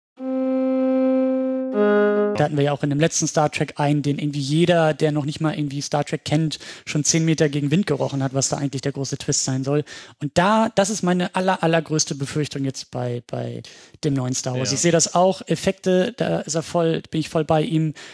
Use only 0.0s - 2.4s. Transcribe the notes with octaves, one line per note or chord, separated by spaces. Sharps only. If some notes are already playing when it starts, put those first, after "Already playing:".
C4
G#3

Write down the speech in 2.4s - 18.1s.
Da hatten wir ja auch in dem letzten Star Trek einen, den irgendwie jeder, der noch nicht mal irgendwie Star Trek kennt, schon zehn Meter gegen Wind gerochen hat, was da eigentlich der große Twist sein soll. Und da, das ist meine aller, allergrößte Befürchtung jetzt bei, bei dem neuen Star Wars. Ja. Ich sehe das auch, Effekte, da ist er voll, bin ich voll bei ihm.